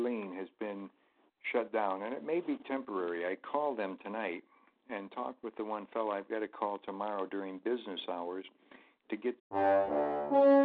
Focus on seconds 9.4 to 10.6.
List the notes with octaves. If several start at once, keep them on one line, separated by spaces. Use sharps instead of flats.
G2
D2
C#4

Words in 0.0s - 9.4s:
lien has been shut down, and it may be temporary. I called them tonight and talked with the one fellow. I've got a call tomorrow during business hours to get